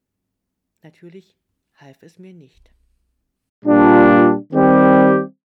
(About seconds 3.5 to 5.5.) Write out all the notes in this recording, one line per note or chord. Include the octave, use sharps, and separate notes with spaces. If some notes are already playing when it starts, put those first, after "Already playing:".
A#2 G3 D4 F4
D#3 G3 C4 G4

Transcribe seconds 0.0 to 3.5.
Natürlich half es mir nicht.